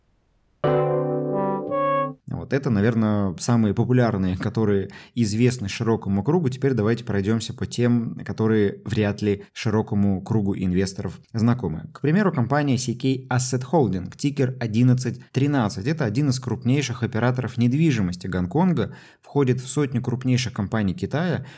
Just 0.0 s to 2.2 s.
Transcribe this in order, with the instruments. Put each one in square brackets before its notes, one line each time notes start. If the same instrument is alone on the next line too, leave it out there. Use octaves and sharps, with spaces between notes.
[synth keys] D3 C4 [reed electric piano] F#4 B4 D5
[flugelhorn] G3
C#5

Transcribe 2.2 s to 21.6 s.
Вот это, наверное, самые популярные, которые известны широкому кругу. Теперь давайте пройдемся по тем, которые вряд ли широкому кругу инвесторов знакомы. К примеру, компания CK Asset Holding холдинг, тикер 1113. Это один из крупнейших операторов недвижимости Гонконга, входит в сотню крупнейших компаний Китая,